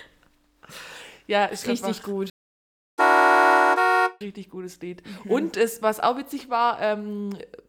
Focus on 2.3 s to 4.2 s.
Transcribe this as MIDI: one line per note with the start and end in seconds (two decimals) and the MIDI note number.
2.99 3.73 62
2.99 3.73 64
2.99 3.73 66
2.99 3.73 70
3.77 4.06 66
3.77 4.06 70